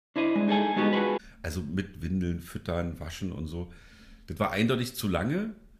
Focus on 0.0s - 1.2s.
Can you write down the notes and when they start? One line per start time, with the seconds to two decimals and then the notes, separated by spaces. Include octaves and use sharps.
0.16 D4 E4 C5 D#5
0.35 G#3
0.48 D#4 G#4 A4 G#5
0.76 G#3 B3 D#4 F#4 G4
0.93 D4 F4 F#4 G#4 B4